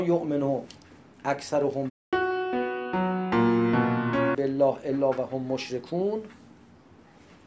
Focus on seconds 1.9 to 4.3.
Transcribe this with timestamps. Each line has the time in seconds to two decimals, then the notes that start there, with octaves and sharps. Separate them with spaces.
2.13 F#4
2.53 B3
2.93 F#3
3.32 A#2
3.73 B2
4.13 C#4